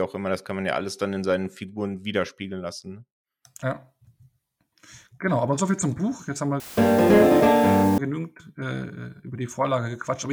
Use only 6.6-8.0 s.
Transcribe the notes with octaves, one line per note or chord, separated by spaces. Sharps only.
G2 G3 A#3
F3
G#3 C4
D3
D#4
D3 A#3 D4
G2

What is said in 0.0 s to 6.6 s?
auch immer. Das kann man ja alles dann in seinen Figuren widerspiegeln lassen. Ne? Ja. Genau, aber soviel zum Buch. Jetzt haben wir